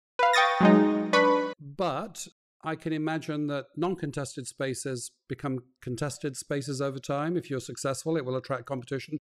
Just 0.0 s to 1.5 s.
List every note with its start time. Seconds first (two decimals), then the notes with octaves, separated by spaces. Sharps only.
0.19 B4 F5
0.33 G5 C#6 D#6 A6 A#6
0.60 F#3 G#3 D#4
1.13 D4 B4 B5 C#6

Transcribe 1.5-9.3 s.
But I can imagine that non contested spaces become contested spaces over time. If you're successful, it will attract competition.